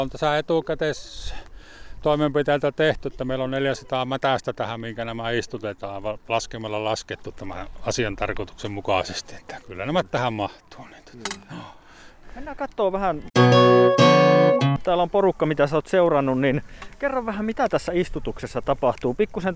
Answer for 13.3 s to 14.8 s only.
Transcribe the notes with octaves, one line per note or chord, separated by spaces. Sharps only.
B2 F#3 B3 C#5
C#5
D3 F3 B3 C#5
C#3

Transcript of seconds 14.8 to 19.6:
täällä on porukka, mitä sä oot seurannut, niin kerro vähän, mitä tässä istutuksessa tapahtuu. Pikkusen